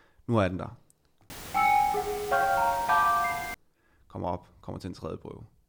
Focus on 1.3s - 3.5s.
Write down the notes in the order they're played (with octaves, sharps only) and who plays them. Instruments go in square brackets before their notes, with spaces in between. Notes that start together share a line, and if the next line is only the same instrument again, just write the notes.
[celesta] G5 G#5 E6 C#7
G#4 F#5
C#5 F5 G5 C#6 F6 G6
A#5
F5 F#5 A5 B5 D6 G6
C7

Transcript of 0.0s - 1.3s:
nu er den der.